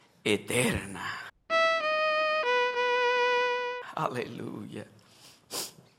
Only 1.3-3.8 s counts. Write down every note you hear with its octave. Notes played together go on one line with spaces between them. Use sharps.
E5
D#5
B4
B4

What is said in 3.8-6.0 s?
Aleluya.